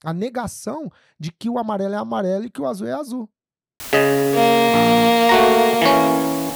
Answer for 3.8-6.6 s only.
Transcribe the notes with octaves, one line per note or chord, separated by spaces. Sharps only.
C#3 D#5
A#3
A#1
A3 F#4 A#5
E3 C#4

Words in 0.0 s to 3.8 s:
A negação de que o amarelo é amarelo e que o azul é azul.